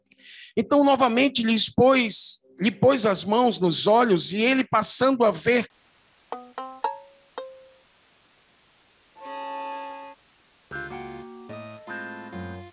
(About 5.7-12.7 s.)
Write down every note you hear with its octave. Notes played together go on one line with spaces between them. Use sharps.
B3
C4
C#5 A5 A#5
C5
C#4 G#4 A5
C#2 D3 F4 G4
A#3 F#4 F#5 G5
A2 A4 D#5 D#6
A2 G#3 C4 F4 A5
F#2 F4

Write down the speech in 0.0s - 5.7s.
Então, novamente, lhe pôs, lhe pôs as mãos nos olhos, e ele, passando a ver